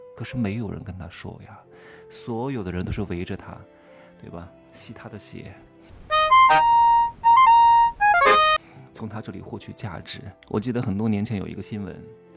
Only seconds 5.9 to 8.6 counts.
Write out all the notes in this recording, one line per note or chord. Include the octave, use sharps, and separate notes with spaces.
D#5
C6
D#5 G5 A#5
A#5
C6
A#5
G#5
F5
C#5
G#4 C5 D#5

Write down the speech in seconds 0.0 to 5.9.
可是没有人跟他说呀，所有的人都是围着他，对吧？吸他的血，